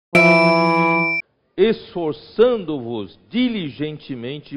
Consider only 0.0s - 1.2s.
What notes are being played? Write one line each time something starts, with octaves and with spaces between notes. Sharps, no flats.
E3 F3 E5 D7